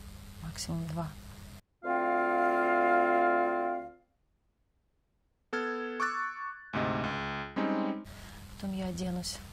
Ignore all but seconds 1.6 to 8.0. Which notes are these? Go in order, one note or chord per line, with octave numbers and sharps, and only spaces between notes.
D2 C4 F4 F5
B3 A4 F6 G#6
C#6 D6 E6 F#6 A6
D2 G#2 C3 D#5
C#2
G3 G#3 C4 C#4 D#4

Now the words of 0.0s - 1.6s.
максимум два.